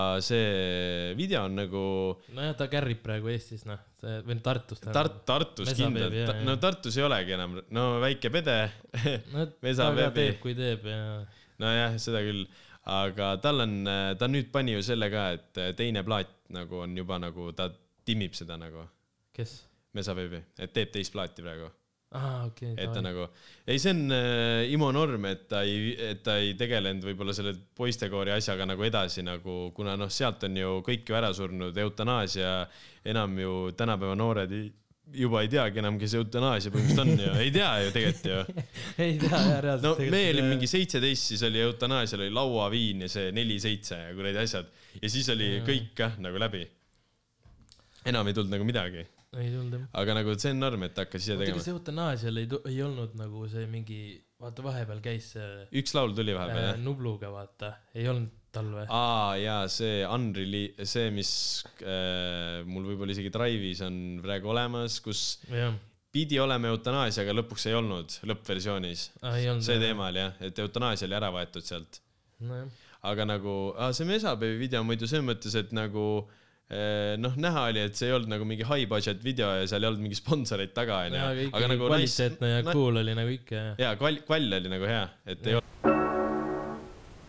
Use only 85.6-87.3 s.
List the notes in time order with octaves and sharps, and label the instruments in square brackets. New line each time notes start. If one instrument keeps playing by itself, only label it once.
[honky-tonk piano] D2 D#4 F#4 C#5 E6 E7